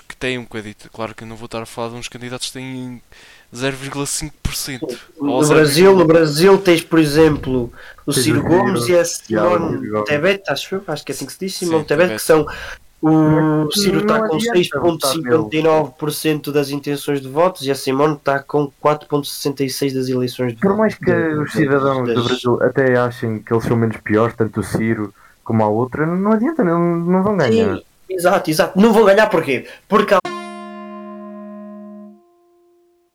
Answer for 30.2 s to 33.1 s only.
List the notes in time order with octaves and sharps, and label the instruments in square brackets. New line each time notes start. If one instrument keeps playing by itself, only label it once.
[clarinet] G#3 [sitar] F4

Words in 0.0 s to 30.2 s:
que têm um bocadito, claro que eu não vou estar a falar de uns candidatos que têm 0,5%. ou No 0,1%. Brasil, no Brasil tens, por exemplo, o Tens Ciro o Gomes e a Simone Tebet, acho acho que é assim que se diz, Simone Sim, Tebet, Tebet. que são o Ciro está com adianta votar 6.59% das intenções de votos e a Simone está com 4.66% das eleições de Por mais que De- os cidadãos das- do Brasil até achem que eles são menos piores, tanto o Ciro como a outra, não adianta, não, não vão ganhar. Sim, exato, exato. Não vão ganhar porquê? Porque há